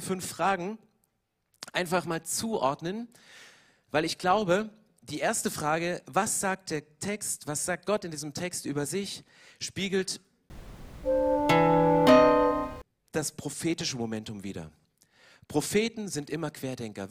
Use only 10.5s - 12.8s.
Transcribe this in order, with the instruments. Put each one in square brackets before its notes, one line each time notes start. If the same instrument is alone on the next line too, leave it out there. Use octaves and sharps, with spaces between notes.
[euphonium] D4 [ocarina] C5
[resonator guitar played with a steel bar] E3 [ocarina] B4
[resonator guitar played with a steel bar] C4 D#5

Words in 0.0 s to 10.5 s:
fünf Fragen einfach mal zuordnen, weil ich glaube, die erste Frage, was sagt der Text, was sagt Gott in diesem Text über sich, spiegelt